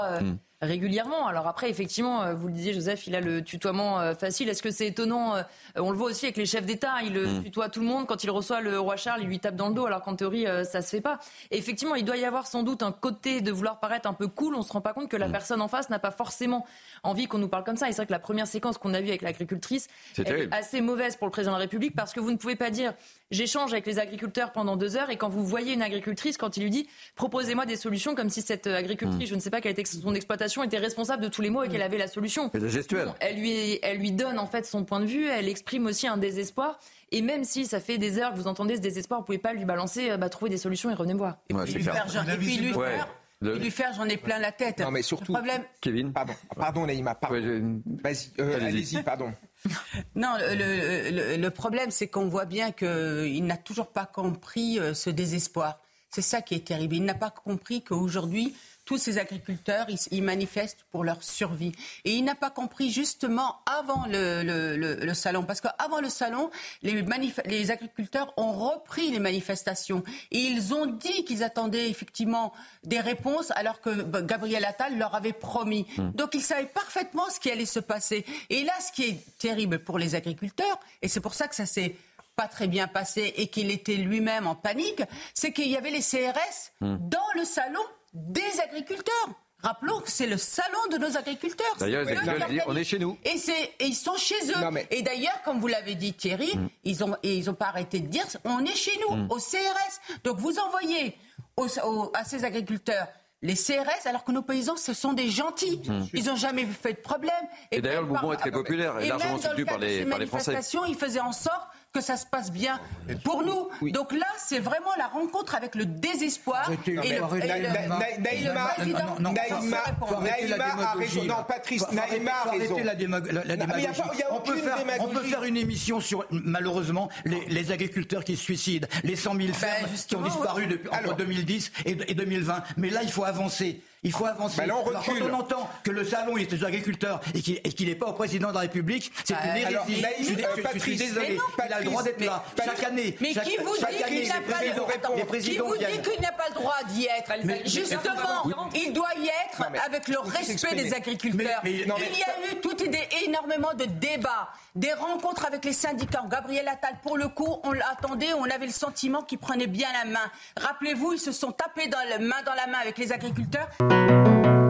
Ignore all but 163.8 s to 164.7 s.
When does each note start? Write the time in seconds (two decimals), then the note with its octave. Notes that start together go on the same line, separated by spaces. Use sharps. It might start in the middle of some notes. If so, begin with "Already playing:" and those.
Already playing: B2
163.90 F#3 B4
164.08 B2
164.25 A3
164.44 B2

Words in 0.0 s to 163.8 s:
Euh, hmm régulièrement. Alors après, effectivement, euh, vous le disiez, Joseph, il a le tutoiement euh, facile. Est-ce que c'est étonnant euh, On le voit aussi avec les chefs d'État. Il mm. tutoie tout le monde. Quand il reçoit le roi Charles, il lui tape dans le dos, alors qu'en théorie, ça se fait pas. Et effectivement, il doit y avoir sans doute un côté de vouloir paraître un peu cool. On se rend pas compte que la mm. personne en face n'a pas forcément envie qu'on nous parle comme ça. Et c'est vrai que la première séquence qu'on a vue avec l'agricultrice est assez mauvaise pour le président de la République parce que vous ne pouvez pas dire j'échange avec les agriculteurs pendant deux heures et quand vous voyez une agricultrice, quand il lui dit proposez-moi des solutions comme si cette agricultrice, mm. je ne sais pas quelle était son exploitation, était responsable de tous les mots et qu'elle avait la solution. elle lui, elle lui donne en fait son point de vue, elle exprime aussi un désespoir. Et même si ça fait des heures que vous entendez ce désespoir, vous pouvez pas lui balancer, euh, bah, trouver des solutions et revenez me voir. Et puis, lui faire, lui faire, j'en ai plein la tête. Non, mais surtout. problème... Kevin. Pardon, pardon, Naïma. Vas-y, euh, allez-y, pardon. non, le, le problème, c'est qu'on voit bien qu'il n'a toujours pas compris euh, ce désespoir. C'est ça qui est terrible. Il n'a pas compris qu'aujourd'hui, tous ces agriculteurs, ils, manifestent pour leur survie. Et il n'a pas compris justement avant le, le, salon, parce qu'avant le salon, les, les, agriculteurs ont repris les manifestations et ils ont dit qu'ils attendaient effectivement des réponses alors que Gabriel Attal leur avait promis. Hmm. Donc ils savaient parfaitement ce qui allait se passer. Et là, ce qui est terrible pour les agriculteurs, et c'est pour ça que ça s'est pas très bien passé et qu'il était lui-même en panique, c'est qu'il y avait les CRS hmm. dans le salon des agriculteurs. Rappelons que c'est le salon de nos agriculteurs. D'ailleurs, on est chez nous. Et, ils sont chez eux. Et d'ailleurs, comme vous l'avez dit Thierry, hmm. ils n'ont ils ont pas arrêté de dire on est chez nous, hmm. au CRS. Donc vous envoyez à ces agriculteurs les CRS, alors que nos paysans, ce sont des gentils. Ils n'ont jamais fait de problème. Et, d'ailleurs, le mouvement est très populaire et, largement soutenu par les, par les Français. Ils faisaient en sorte que ça se passe bien pour nous. Donc là, c'est vraiment la rencontre avec le désespoir. Et le, Naïma, a raison. Non, Patrice, Naïma a raison. On peut faire une émission sur, malheureusement, les agriculteurs qui se suicident, les 100 000 fermes qui ont disparu entre 2010 et 2020. Mais là, il faut avancer. Il faut avancer. Bah on quand on entend que le salon est des agriculteurs et qu'il n'est pas au président de la République, c'est une hérésie. je, suis, Patrice, désolé. il a le droit d'être là. Chaque année. Mais qui vous dit qu'il n'a pas le droit Qui vous dit qu'il n'a pas le droit d'y être Justement, il doit y être avec le respect des agriculteurs. il y a eu tout énormément de débats, des rencontres avec les syndicats. Gabriel Attal, pour le coup, on l'attendait, on avait le sentiment qu'il prenait bien la main. Rappelez-vous, ils se sont tapés dans la main dans la main avec les agriculteurs.